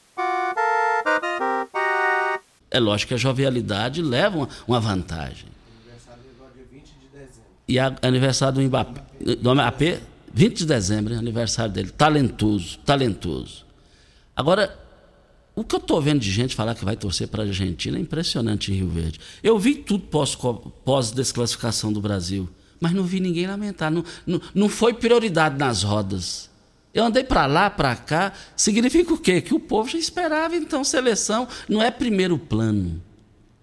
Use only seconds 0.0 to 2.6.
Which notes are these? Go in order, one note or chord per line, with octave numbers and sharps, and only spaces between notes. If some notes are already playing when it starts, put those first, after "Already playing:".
F4 F#4 F#5 D6
A4 A#4 F5 A5
D#4 B4 C5 D#5 D6 F6
F4 D#5 D#6 F6
C4 G4 A#4
F#4 G4 D#5 F#5 A#5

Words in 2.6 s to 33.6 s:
É lógico que a jovialidade leva uma, uma vantagem. Aniversário dele é 20 de dezembro. E a, aniversário do Mbappé, do Mbappé, 20 de dezembro, é aniversário dele. Talentoso, talentoso. Agora, o que eu estou vendo de gente falar que vai torcer para a Argentina é impressionante em Rio Verde. Eu vi tudo pós-desclassificação pós do Brasil, mas não vi ninguém lamentar. Não, não, não foi prioridade nas rodas. Eu andei para lá, para cá. Significa o quê? Que o povo já esperava, então, seleção não é primeiro plano